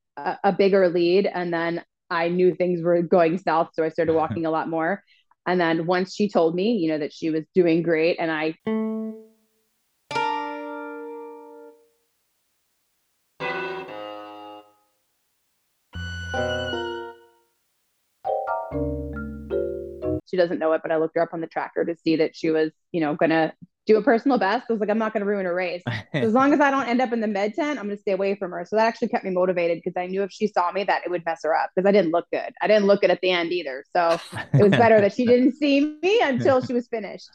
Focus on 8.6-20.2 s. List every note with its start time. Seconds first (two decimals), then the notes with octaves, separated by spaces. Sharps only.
8.67 A3
10.11 D4 A#4
13.40 E2 F#3 B4
13.88 G#2
15.95 F2 F#6
16.34 B2 C4
16.73 F4 A#4
18.25 A4 C5 C#5 D#5 F#5 G5
18.47 E5 F#5 G#5 A#5 D6 F6
18.71 D2 C#3 C#4 D4 A#4 D5
19.13 A3 F6
19.50 F4 G4 A4 B4 C#5
20.02 F2 C3 D#4 F#4 B4 D#5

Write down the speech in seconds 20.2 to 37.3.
she doesn't know it, but I looked her up on the tracker to see that she was, you know, gonna do a personal best. I was like, I'm not going to ruin a race. So as long as I don't end up in the med tent, I'm going to stay away from her. So that actually kept me motivated because I knew if she saw me that it would mess her up because I didn't look good. I didn't look good at the end either. So it was better that she didn't see me until she was finished.